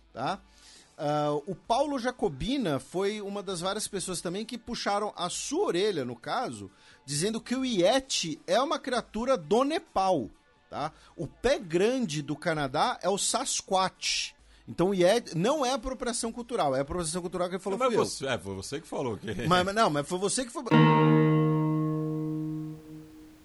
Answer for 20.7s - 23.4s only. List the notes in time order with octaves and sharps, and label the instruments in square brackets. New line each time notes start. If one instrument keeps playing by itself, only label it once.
[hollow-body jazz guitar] D#3 A#3